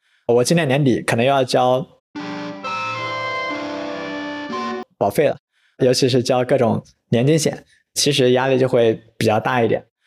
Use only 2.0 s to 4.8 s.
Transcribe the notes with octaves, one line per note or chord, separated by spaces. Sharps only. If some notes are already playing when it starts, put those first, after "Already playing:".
G3 D4 G4 G#4
C5 A#5 E6
G2 E3 C6
D4 C5
D5
E2 A#3 F#4 C6